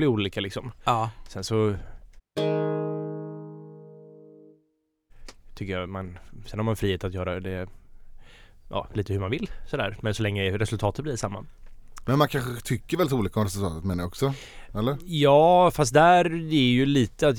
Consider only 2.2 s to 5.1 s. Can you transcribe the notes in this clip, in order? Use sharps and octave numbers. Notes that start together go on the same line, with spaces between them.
D#3 G#3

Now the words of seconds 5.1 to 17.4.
tycker jag man, sen har man frihet att göra det ja, lite hur man vill sådär. Men så länge resultatet blir samma. Men man kanske tycker väldigt olika om resultatet menar jag också? Eller? Ja, fast där det är ju lite att